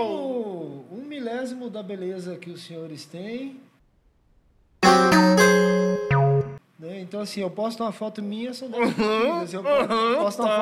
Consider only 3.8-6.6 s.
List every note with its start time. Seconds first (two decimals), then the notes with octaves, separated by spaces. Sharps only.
4.83 F#3 C4 F#4 G4
5.12 F#3 D#4 A5
5.38 G#4 C5
6.11 C#3